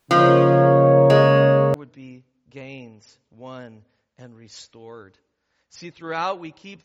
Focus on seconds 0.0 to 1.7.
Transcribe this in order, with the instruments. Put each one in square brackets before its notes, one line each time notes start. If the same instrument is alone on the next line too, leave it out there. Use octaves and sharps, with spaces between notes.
[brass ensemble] C#3 A#3 D#4 A#4 C#5 [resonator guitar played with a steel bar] F3
[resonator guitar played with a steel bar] G#3